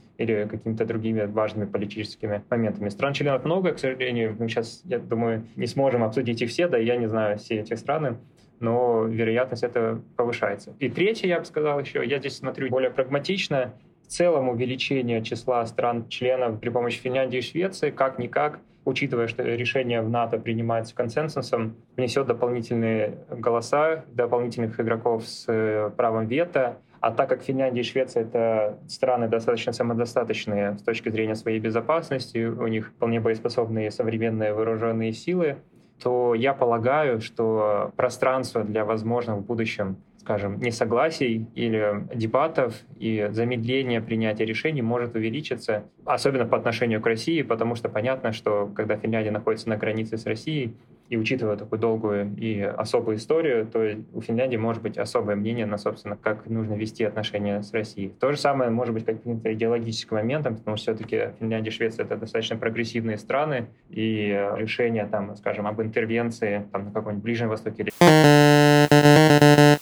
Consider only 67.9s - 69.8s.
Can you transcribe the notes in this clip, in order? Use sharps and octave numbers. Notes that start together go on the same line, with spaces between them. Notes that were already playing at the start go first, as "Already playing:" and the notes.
F3
D#3
D3
D3
D3
D#3
D3
D3
D3